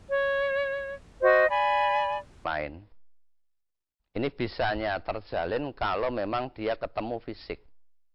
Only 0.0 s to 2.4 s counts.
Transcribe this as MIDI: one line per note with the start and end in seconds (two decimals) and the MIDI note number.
0.09 0.95 73
1.21 1.46 66
1.21 1.46 72
1.21 1.46 75
1.49 2.17 74
1.49 2.17 80
1.49 2.17 83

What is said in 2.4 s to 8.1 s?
lain ini bisanya terjalin kalau memang dia ketemu fisik.